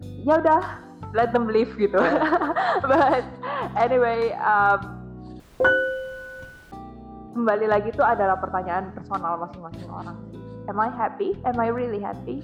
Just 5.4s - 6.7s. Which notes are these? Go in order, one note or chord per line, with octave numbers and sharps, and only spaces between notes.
C5 F#6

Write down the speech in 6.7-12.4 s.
kembali lagi itu adalah pertanyaan personal masing-masing orang. Am I happy? Am I really happy?